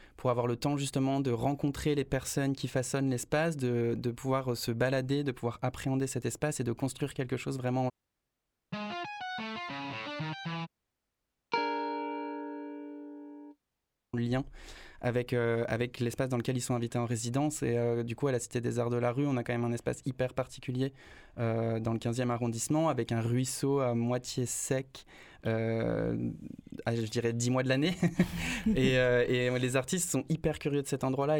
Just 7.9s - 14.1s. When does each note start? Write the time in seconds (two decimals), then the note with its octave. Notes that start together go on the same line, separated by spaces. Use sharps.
8.73 G#3
8.90 F4
9.05 G#5
9.21 F#5
9.38 A3
9.56 F4
9.70 C#3
9.90 A2
10.07 D4
10.20 D#3
10.33 G5
10.46 E3
11.54 D4 G#4 A#4